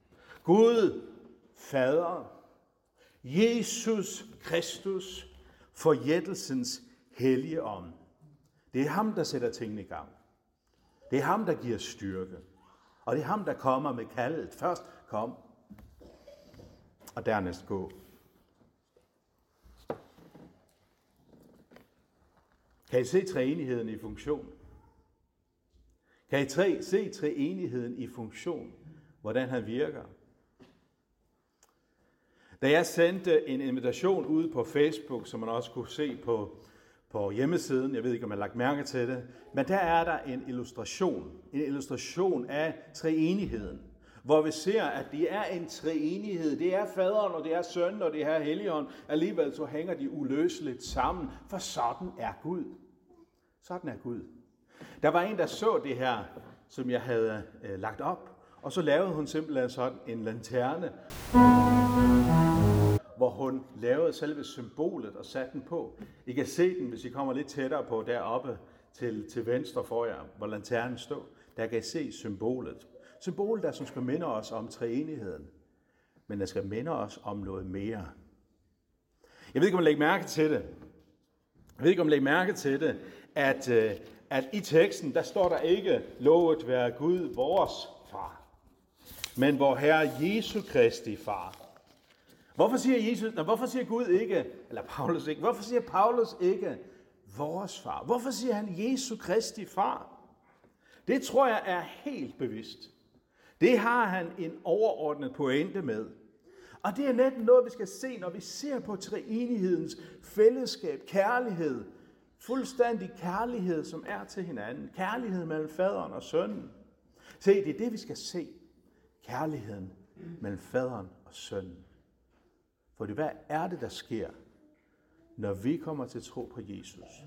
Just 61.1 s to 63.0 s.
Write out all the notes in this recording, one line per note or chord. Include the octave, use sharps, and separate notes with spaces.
G#1 G#2 B3
B3
B1 B2 B3
E3
G#2
G#1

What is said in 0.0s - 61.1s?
Gud, Fader, Jesus Kristus, forjættelsens hellige ånd. Det er ham, der sætter tingene i gang. Det er ham, der giver styrke. Og det er ham, der kommer med kaldet. Først kom, og dernæst gå. Kan I se treenigheden i funktion? Kan I tre, se treenigheden i funktion? Hvordan han virker? Da jeg sendte en invitation ud på Facebook, som man også kunne se på, på hjemmesiden, jeg ved ikke, om man har lagt mærke til det, men der er der en illustration, en illustration af treenigheden, hvor vi ser, at det er en treenighed. Det er faderen, og det er sønnen, og det er helligånden. Alligevel så hænger de uløseligt sammen, for sådan er Gud. Sådan er Gud. Der var en, der så det her, som jeg havde øh, lagt op, og så lavede hun simpelthen sådan en lanterne,